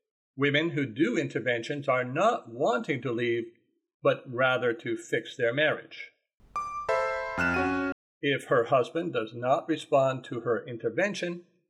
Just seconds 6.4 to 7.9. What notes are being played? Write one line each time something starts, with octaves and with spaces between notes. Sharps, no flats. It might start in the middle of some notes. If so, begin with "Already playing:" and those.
D6
A4 C5 E5 B5
F2 F6 F#6 E7
C#4 F#4 D#7